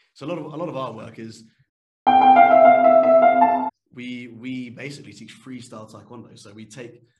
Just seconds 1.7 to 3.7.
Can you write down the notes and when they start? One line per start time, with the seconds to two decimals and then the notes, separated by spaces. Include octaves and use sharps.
2.07 G5
2.21 G5
2.36 F5
2.51 E5
2.65 F5
2.84 E5
3.03 E5
3.22 F5
3.41 A5